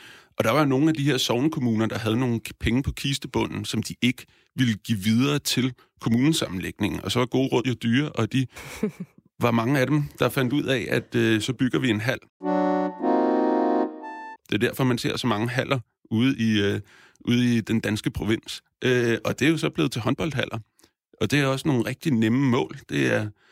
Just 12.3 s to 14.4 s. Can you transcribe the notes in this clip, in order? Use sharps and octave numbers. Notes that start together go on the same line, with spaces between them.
F#3 D4 F#4
A#3 C4 D#4 F4 F#4
A5